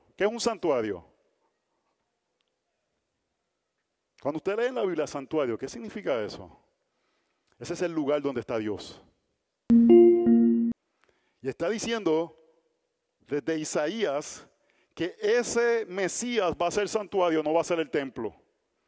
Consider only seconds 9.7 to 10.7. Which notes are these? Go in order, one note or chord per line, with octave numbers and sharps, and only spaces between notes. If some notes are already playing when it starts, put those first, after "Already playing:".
Already playing: A#3
F4
A#3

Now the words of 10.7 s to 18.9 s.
Y está diciendo desde Isaías que ese Mesías va a ser santuario, no va a ser el templo.